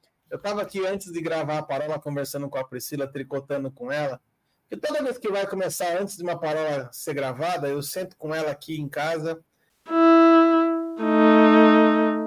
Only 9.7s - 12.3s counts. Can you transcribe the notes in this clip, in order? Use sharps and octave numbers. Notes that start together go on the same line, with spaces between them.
E4
A3 D#4